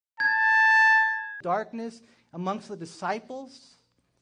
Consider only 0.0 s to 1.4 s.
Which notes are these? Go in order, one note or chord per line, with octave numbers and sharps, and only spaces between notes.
A5 G#6